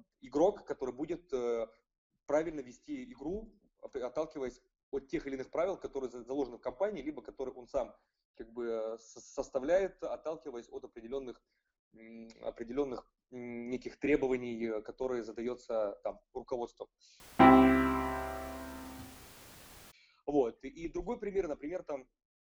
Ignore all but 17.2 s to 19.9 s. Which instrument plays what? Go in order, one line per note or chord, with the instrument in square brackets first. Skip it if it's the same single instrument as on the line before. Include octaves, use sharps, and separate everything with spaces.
[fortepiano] C#2 C4 E4 G4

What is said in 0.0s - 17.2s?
игрок, который будет э, правильно вести игру, отталкиваясь от тех или иных правил, которые заложены в компании, либо которые он сам как бы э, составляет, отталкиваясь от определенных, определенных неких требований, э, которые задается там руководством.